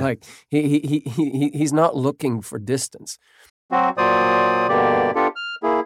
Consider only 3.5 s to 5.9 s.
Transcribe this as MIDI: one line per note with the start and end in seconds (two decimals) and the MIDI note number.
3.72 3.90 54
3.72 3.90 60
3.72 3.90 66
3.98 4.67 46
3.98 4.67 54
3.98 4.67 72
3.98 4.67 74
3.98 4.67 87
4.69 5.11 43
4.69 5.11 47
4.69 5.11 50
4.69 5.11 58
4.69 5.11 67
4.69 5.11 74
5.15 5.28 59
5.15 5.28 62
5.15 5.28 65
5.15 5.28 67
5.15 5.28 69
5.36 5.55 89
5.63 5.80 58
5.63 5.80 64
5.63 5.80 68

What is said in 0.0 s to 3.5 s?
Like he, he, he, he, he's not looking for distance.